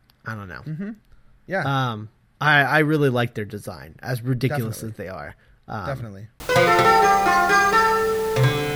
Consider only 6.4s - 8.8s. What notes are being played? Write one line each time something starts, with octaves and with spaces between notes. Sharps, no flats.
B4
F3
A4
G3
A4
G4
F4
G4
A4
C3
D3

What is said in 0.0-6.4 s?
I don't know. Yeah, Um, I I really like their design as ridiculous Definitely. as they are. Um, definitely.